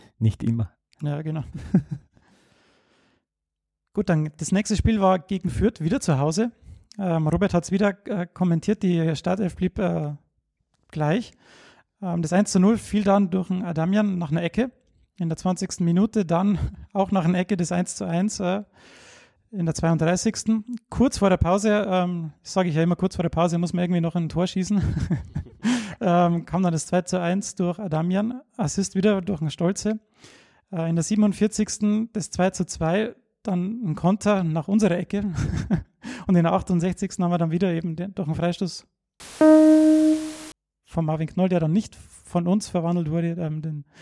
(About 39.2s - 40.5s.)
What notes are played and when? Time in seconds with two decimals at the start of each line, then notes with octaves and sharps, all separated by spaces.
39.41 D#4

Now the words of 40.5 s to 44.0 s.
von Marvin Knoll, der dann nicht von uns verwandelt wurde, ähm, den